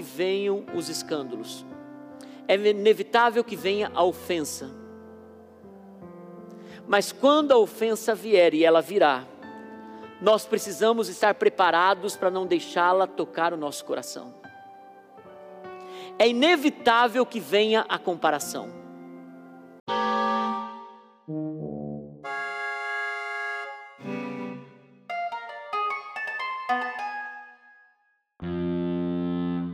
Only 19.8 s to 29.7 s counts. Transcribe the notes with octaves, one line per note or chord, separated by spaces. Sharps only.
A3 G4 B4 C#5 A#5
D#3
D2
G#4 C#5 F5
C#3 G3 B3
F5
A#4
D5
G#4
C#6
A5
A5
C6
B3
A5
G#5
F2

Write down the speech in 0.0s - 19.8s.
venham os escândalos. É inevitável que venha a ofensa. Mas quando a ofensa vier e ela virá, nós precisamos estar preparados para não deixá-la tocar o nosso coração. É inevitável que venha a comparação.